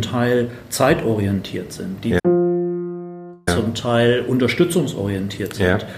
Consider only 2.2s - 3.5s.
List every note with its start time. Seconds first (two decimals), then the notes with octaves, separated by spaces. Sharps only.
2.25 F3